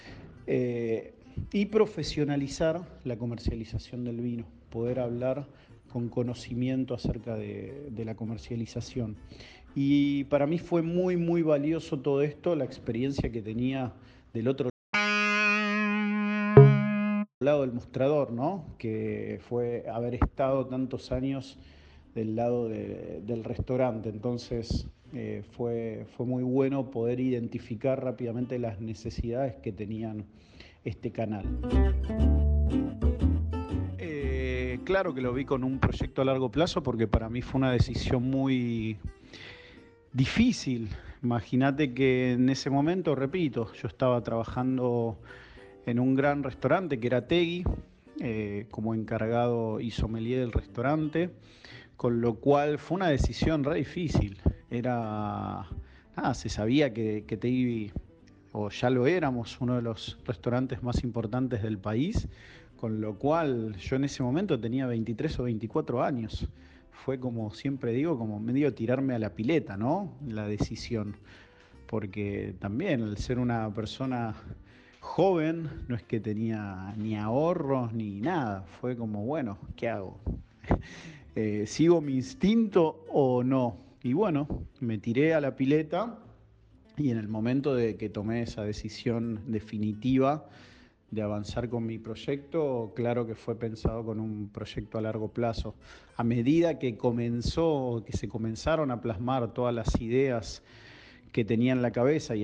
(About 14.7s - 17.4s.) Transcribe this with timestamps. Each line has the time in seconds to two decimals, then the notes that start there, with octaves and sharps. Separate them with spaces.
14.94 G#3
16.57 C#3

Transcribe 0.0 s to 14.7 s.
eh, y profesionalizar la comercialización del vino, poder hablar con conocimiento acerca de, de, la comercialización. Y para mí fue muy, muy valioso todo esto, la experiencia que tenía del otro